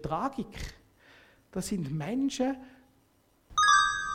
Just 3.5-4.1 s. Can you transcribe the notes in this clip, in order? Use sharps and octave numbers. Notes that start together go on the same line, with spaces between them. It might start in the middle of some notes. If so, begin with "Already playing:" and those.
D#6
G#6
D6
G6
D#6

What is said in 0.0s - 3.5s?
Tragik. Das sind Menschen,